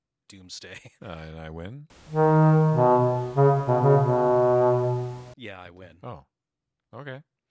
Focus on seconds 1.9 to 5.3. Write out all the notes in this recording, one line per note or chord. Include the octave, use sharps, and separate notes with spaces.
D#3
B2
C#3
B2
C#3
B2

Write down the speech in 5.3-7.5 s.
yeah, I win. Oh. Okay.